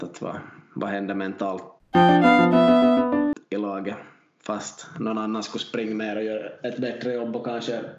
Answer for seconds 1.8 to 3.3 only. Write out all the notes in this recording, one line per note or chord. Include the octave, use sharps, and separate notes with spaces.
F3 G5
D4
B3 F5
F3
B3 E5
B3
B3
B3
D4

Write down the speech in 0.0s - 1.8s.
Att vad, vad händer mentalt